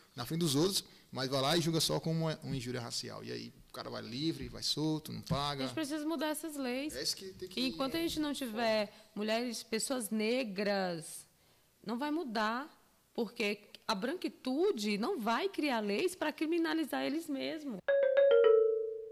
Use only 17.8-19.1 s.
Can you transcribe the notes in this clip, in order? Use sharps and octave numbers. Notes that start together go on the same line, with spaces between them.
C#5
C5
C#5
A#4
A4